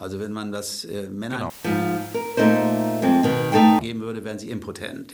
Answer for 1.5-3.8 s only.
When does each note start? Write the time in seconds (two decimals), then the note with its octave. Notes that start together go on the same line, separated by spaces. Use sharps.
1.64 G#2 F3
2.14 A#4
2.37 A#2 A3 D#4 A#4 C5
3.02 F2 G#3 C4
3.23 B2 D#3
3.52 A3 D#4 A4 C5 G5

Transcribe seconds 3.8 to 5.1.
geben würde, wären sie impotent.